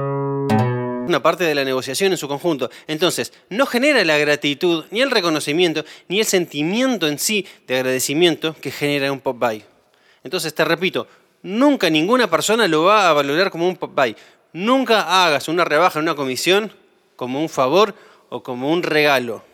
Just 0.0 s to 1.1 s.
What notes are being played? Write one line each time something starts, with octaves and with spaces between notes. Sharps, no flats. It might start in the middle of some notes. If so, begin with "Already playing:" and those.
Already playing: C#3
A2
B2